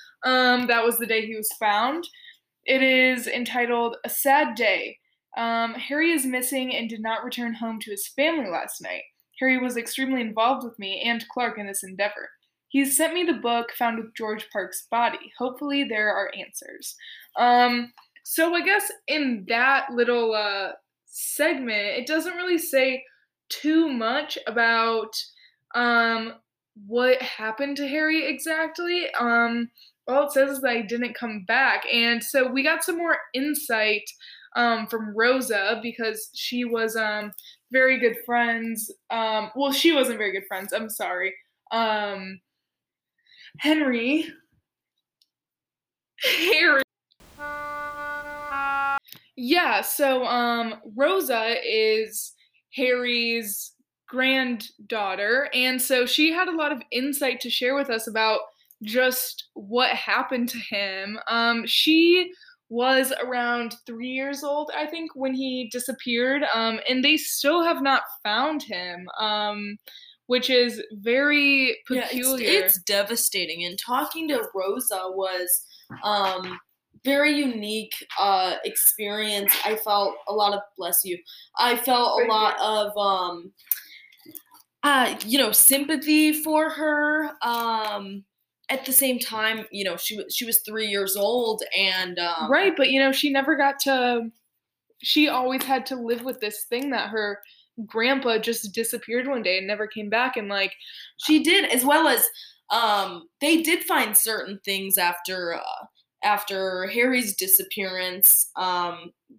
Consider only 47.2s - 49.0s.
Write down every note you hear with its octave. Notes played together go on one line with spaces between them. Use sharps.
D4
D4
D4
C#4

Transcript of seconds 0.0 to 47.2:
Um, that was the day he was found. It is entitled A Sad Day. Um, Harry is missing and did not return home to his family last night. Harry was extremely involved with me and Clark in this endeavor. He sent me the book found with George Park's body. Hopefully, there are answers. Um, so, I guess in that little uh, segment, it doesn't really say too much about um, what happened to Harry exactly. Um, all it says is that he didn't come back. And so we got some more insight um, from Rosa because she was um, very good friends. Um, well, she wasn't very good friends. I'm sorry. um, Henry, Harry.